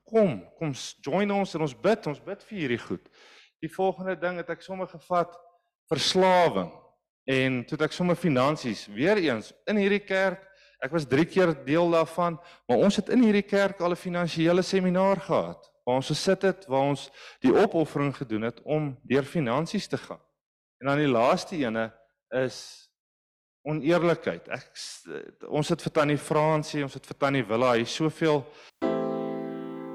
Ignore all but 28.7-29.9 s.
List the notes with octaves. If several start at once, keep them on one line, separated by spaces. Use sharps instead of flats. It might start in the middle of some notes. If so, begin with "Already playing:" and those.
E3 A3 C4 E4 G4